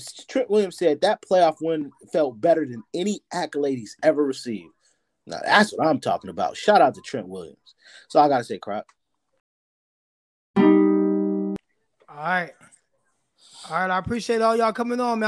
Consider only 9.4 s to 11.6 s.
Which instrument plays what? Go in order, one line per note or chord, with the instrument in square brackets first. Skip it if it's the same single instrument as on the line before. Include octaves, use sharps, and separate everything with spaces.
[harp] G3 D#4